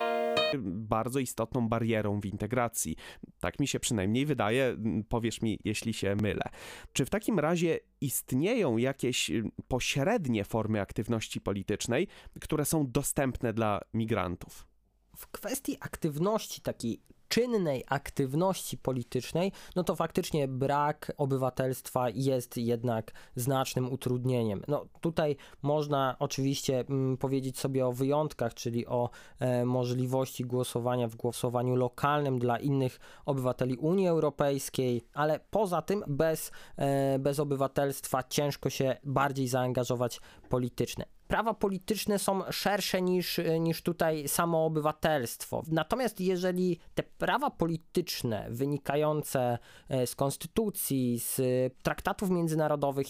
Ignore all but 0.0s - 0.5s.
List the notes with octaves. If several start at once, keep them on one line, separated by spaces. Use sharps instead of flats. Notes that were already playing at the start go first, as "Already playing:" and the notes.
Already playing: A#3 F4 D#5
D#5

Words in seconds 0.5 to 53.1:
bardzo istotną barierą w integracji. Tak mi się przynajmniej wydaje, powiesz mi, jeśli się mylę. Czy w takim razie istnieją jakieś pośrednie formy aktywności politycznej, które są dostępne dla migrantów? W kwestii aktywności takiej czynnej aktywności politycznej, no to faktycznie brak obywatelstwa jest jednak znacznym utrudnieniem. No tutaj można oczywiście mm, powiedzieć sobie o wyjątkach, czyli o e, możliwości głosowania w głosowaniu lokalnym dla innych obywateli Unii Europejskiej, ale poza tym bez, e, bez obywatelstwa ciężko się bardziej zaangażować politycznie prawa polityczne są szersze niż, niż tutaj samo obywatelstwo. Natomiast jeżeli te prawa polityczne wynikające e, z konstytucji, z traktatów międzynarodowych